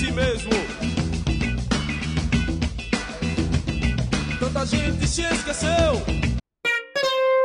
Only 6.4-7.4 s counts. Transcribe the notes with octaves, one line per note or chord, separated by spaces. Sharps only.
A#4
C#5
C5